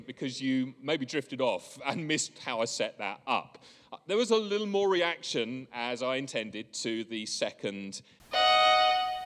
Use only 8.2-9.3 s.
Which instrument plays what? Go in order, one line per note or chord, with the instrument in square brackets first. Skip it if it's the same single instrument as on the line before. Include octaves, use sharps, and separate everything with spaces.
[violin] D#5 F#5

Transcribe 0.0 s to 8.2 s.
because you maybe drifted off and missed how I set that up. Uh, there was a little more reaction, as I intended, to the second